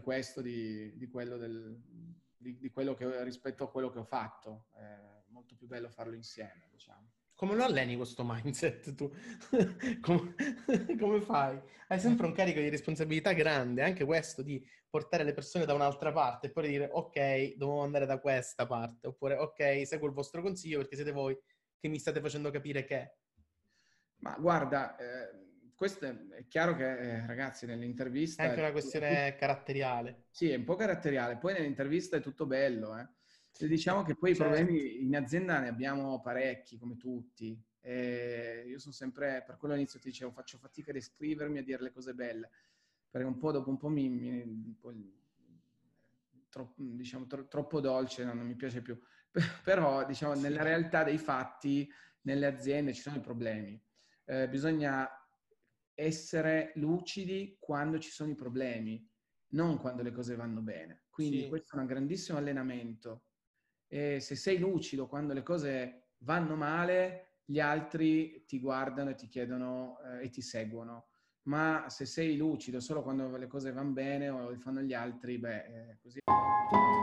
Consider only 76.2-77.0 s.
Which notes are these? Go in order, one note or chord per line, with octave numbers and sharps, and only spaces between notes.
G#5 C6
G#3 B5